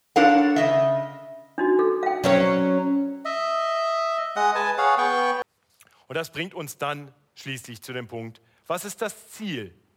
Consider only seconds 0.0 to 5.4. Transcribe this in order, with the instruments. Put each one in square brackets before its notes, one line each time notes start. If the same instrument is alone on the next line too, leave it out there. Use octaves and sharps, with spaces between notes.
[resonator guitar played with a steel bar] D4 A4 A#4 C#5 F5 F#5
C#3 D#5 E5
[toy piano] D4 D#4 F#4
A4
F5 G5
[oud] F#3 C#4 C#5
[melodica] D#5 E5
G#3 D#5 F#5 D#6
B4 G#5 A5
G#4 C#5 F5 F#5
B3 G5 C#6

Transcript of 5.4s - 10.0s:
Und das bringt uns dann schließlich zu dem Punkt, was ist das Ziel